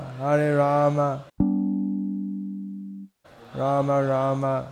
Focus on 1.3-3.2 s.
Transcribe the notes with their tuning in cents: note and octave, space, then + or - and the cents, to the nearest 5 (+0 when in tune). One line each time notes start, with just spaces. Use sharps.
G3 +0 B3 +0 D4 -30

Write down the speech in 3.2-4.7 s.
राम राम,